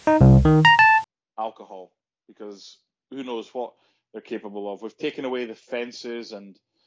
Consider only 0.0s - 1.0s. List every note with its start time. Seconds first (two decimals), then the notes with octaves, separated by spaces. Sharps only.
0.07 D#4
0.21 C2
0.45 D#3
0.65 A#5
0.79 A5